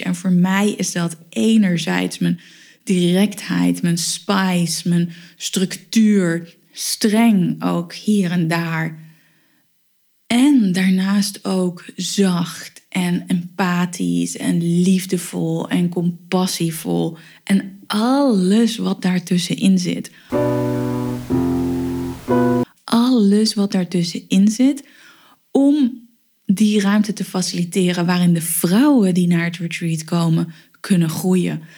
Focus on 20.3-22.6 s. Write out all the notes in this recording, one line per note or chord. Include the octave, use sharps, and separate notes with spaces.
B2 B3 D4
F2 C3 F3
B2 B3 F4 B4